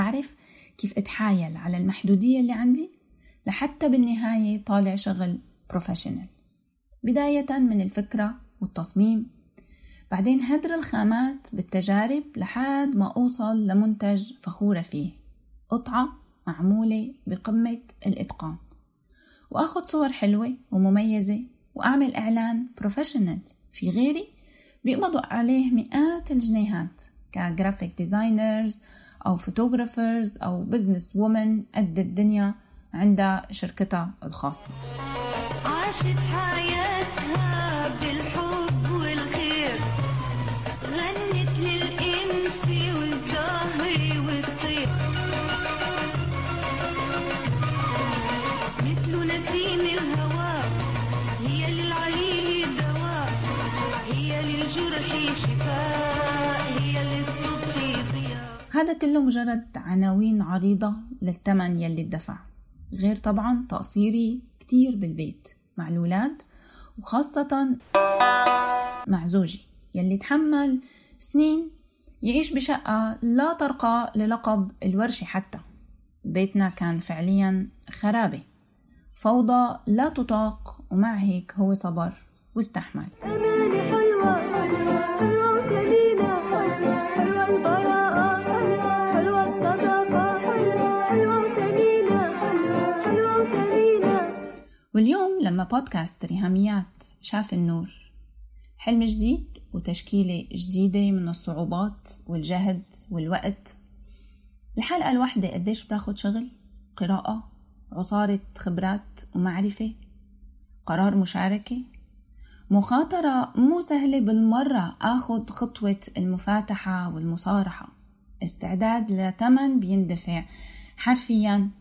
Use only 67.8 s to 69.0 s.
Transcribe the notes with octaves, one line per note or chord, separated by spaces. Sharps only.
G3
B3
B3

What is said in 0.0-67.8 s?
أعرف كيف أتحايل على المحدودية اللي عندي لحتى بالنهاية طالع شغل بروفيشنال بداية من الفكرة والتصميم. بعدين هدر الخامات بالتجارب لحد ما أوصل لمنتج فخورة فيه. قطعة معمولة بقمة الإتقان. وأخذ صور حلوة ومميزة وأعمل إعلان professional في غيري بيقبضوا عليه مئات الجنيهات ك graphic designers أو photographers أو business woman قد الدنيا عندها شركتها الخاصة. عاشت حياتها هي للجرح شفاء هي للصبح ضياء هذا كله مجرد عناوين عريضة للثمن يلي اتدفع. غير طبعا تقصيري كتير بالبيت مع الولاد وخاصة